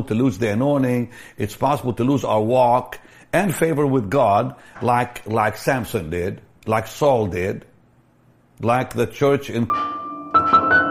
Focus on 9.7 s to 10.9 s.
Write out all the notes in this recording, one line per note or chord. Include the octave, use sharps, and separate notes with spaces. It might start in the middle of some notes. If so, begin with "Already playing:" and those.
Already playing: D6
E6
E6
F#6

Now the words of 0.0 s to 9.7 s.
to lose the anointing. It's possible to lose our walk and favor with God like, like Samson did, like Saul did, like the church in